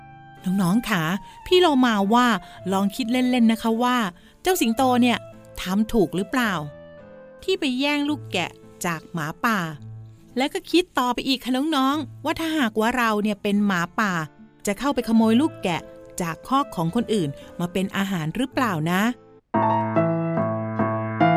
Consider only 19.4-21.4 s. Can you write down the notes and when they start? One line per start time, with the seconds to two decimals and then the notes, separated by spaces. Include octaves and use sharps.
19.54 A2 A#5
19.62 A5
19.70 A#5
19.96 E3 E5
20.37 A2
20.79 A2
21.20 E3 F5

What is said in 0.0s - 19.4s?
น้องๆค่ะพี่เรามาว่าลองคิดเล่นๆนะคะว่าเจ้าสิงโตเนี่ยทำถูกหรือเปล่าที่ไปแย่งลูกแกะจากหมาป่าและก็คิดต่อไปอีกค่ะน้องๆว่าถ้าหากว่าเราเนี่ยเป็นหมาป่าจะเข้าไปขโมยลูกแกะจากคอกของคนอื่นมาเป็นอาหารหรือเปล่านะ